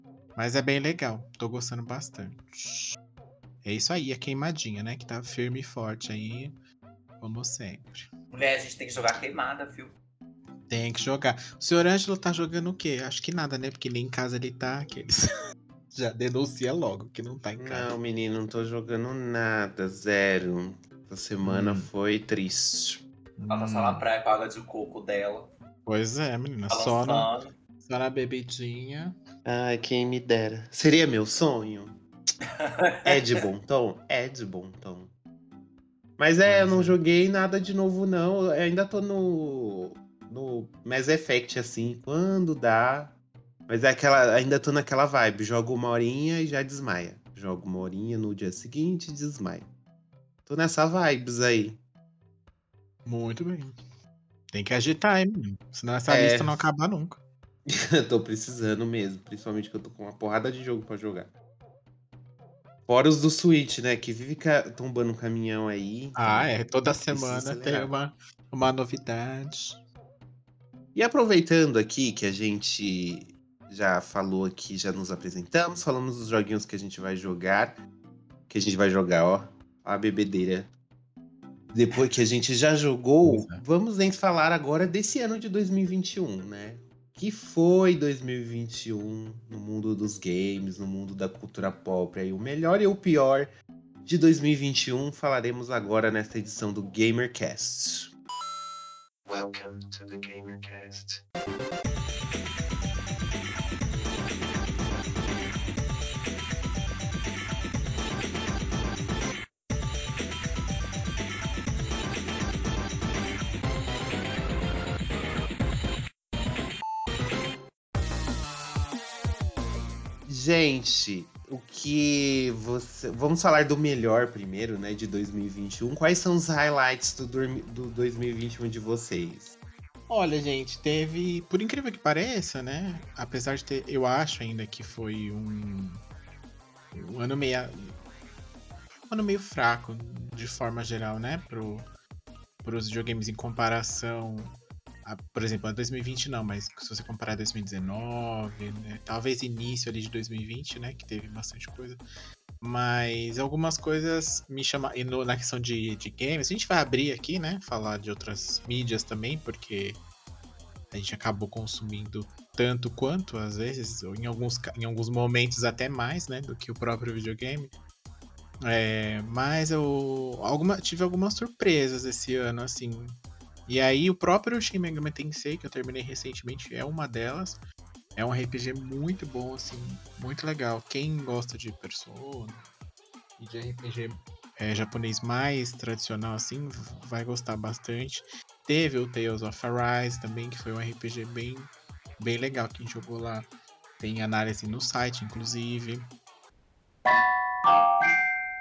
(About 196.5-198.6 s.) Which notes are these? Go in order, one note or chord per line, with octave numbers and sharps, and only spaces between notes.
D#5 F#5 B5 C#6 A6 B6
F5 G5 A#5 D6
F#5 G6 C7 D7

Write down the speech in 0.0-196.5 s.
Mas é bem legal, tô gostando bastante. É isso aí, a queimadinha, né? Que tá firme e forte aí, como sempre. Mulher, a gente tem que jogar queimada, viu? Tem que jogar. O senhor Ângelo tá jogando o quê? Acho que nada, né? Porque nem em casa ele tá. Aqueles... Já denuncia logo que não tá em casa. Não, menino, não tô jogando nada. Zero. Essa semana hum. foi triste. Ela tá só na hum. praia com a água de coco dela. Pois é, menina. Só na, só na bebidinha. Ai, quem me dera. Seria meu sonho? é de bom tom? É de bom tom. Mas é, eu não é. joguei nada de novo, não. Eu ainda tô no. no Mass Effect, assim, quando dá. Mas é aquela. Ainda tô naquela vibe. Jogo uma horinha e já desmaia. Jogo uma horinha no dia seguinte e desmaia. Tô nessa vibes aí. Muito bem. Tem que agitar, hein? Senão essa é... lista não acaba nunca. tô precisando mesmo, principalmente que eu tô com uma porrada de jogo para jogar. Fora os do Switch, né? Que vive tombando um caminhão aí. Ah, é. Toda semana tem uma, uma novidade. E aproveitando aqui que a gente já falou aqui, já nos apresentamos, falamos dos joguinhos que a gente vai jogar. Que a gente vai jogar, ó. A bebedeira depois que a gente já jogou, é. vamos nem falar agora desse ano de 2021, né? Que foi 2021 no mundo dos games, no mundo da cultura pop, aí o melhor e o pior de 2021 falaremos agora nesta edição do GamerCast. Welcome to the GamerCast. Gente, o que você. Vamos falar do melhor primeiro, né? De 2021. Quais são os highlights do, do 2021 de vocês? Olha, gente, teve. Por incrível que pareça, né? Apesar de ter. Eu acho ainda que foi um. Um ano meio. Um ano meio fraco, de forma geral, né? Pro, pros videogames em comparação a, por exemplo, a 2020 não, mas se você comparar a 2019, né, talvez início ali de 2020, né, que teve bastante coisa, mas algumas coisas me chamam, e no, na questão de, de games, a gente vai abrir aqui, né, falar de outras mídias também, porque a gente acabou consumindo tanto quanto, às vezes, ou em alguns, em alguns momentos até mais, né, do que o próprio videogame. É, mas eu alguma, tive algumas surpresas esse ano, assim, e aí o próprio Shin Megami Tensei, que eu terminei recentemente, é uma delas. É um RPG muito bom, assim, muito legal. Quem gosta de Persona e de RPG é, japonês mais tradicional, assim, vai gostar bastante. Teve o Tales of Arise também, que foi um RPG bem, bem legal que a gente jogou lá. Tem análise no site, inclusive.